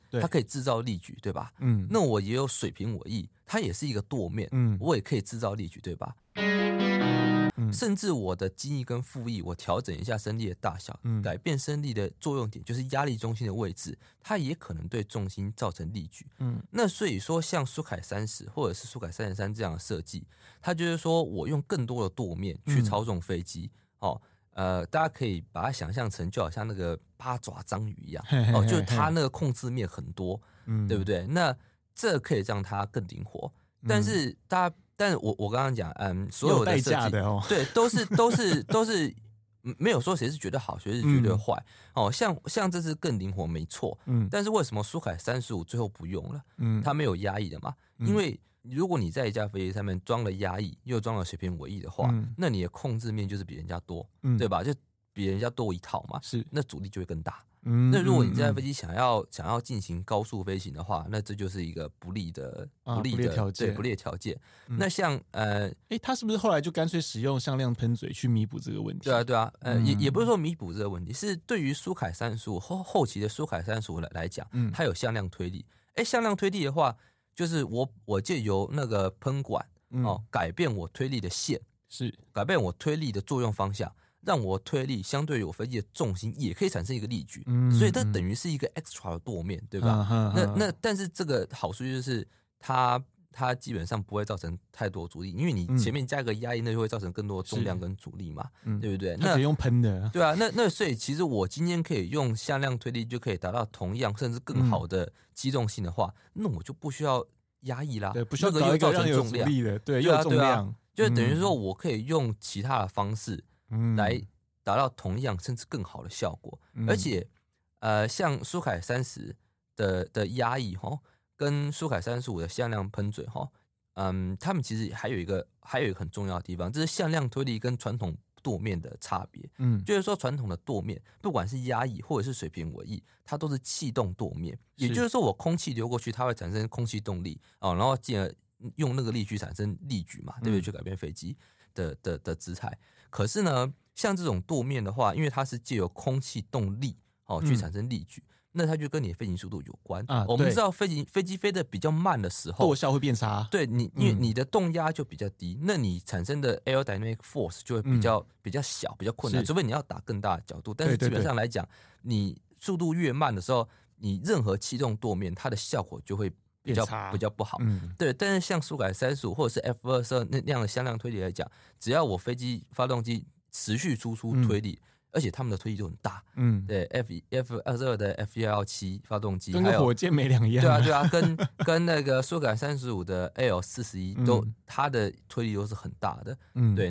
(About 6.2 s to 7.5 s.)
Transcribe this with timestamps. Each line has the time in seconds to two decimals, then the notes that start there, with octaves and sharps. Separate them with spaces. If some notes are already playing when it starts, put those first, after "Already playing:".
6.38 G3 G#3
6.59 F4
6.79 G3 B3
7.01 B2 D#3
7.22 G3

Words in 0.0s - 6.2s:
它可以制造力矩，对吧？嗯，那我也有水平尾翼，它也是一个舵面，嗯，我也可以制造力矩，对吧？